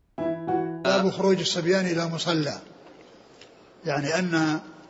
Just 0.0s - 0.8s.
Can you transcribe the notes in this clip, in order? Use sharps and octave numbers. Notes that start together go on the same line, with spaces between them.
E3 E4
E3 F#4